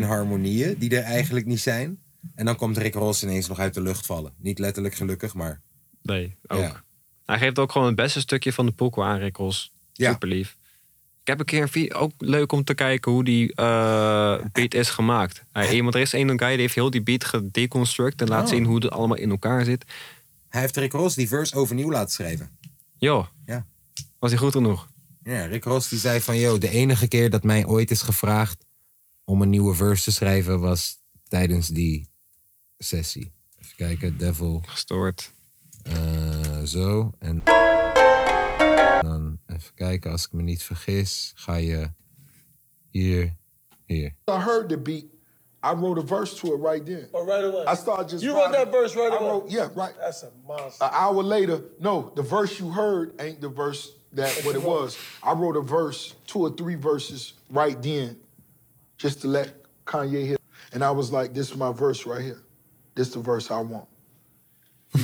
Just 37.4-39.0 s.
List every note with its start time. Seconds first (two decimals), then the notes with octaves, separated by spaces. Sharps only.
37.47 E4 A#4 C#5
37.96 C4 A4 C5
38.26 F#4 G#4
38.59 D#4 C#5 F5
38.77 C3 C#4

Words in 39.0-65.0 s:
dan even kijken, als ik me niet vergis... ga je hier, yeah. I heard the beat. I wrote a verse to it right then. Oh, right away. I started just. You wrote writing- that verse right I away? wrote- yeah, right. That's a monster. An hour later, no, the verse you heard ain't the verse that what it was. I wrote a verse, two or three verses right then, just to let Kanye hear. And I was like, "This is my verse right here. This is the verse I want." He